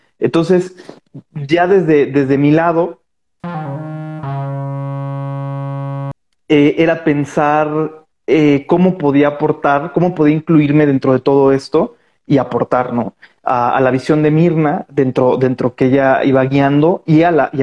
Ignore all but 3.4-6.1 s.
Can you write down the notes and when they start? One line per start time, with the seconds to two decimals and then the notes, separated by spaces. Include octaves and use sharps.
3.44 F3
3.54 D#3
3.65 C#3
3.76 D#3
4.23 C#3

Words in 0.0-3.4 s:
Entonces, ya desde, desde mi lado,